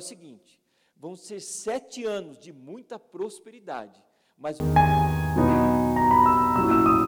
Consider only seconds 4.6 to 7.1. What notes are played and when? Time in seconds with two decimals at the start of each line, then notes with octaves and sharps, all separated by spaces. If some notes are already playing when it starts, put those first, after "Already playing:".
Already playing: E2 D#3 G#3
4.76 G#5
5.36 B2 F#3 B3 D#4
5.96 A#5
6.11 B5
6.26 E6
6.56 A#2 F#3 C#4 E4 E6
6.71 E6
6.86 D#6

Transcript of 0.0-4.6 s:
seguinte: vão ser sete anos de muita prosperidade, mas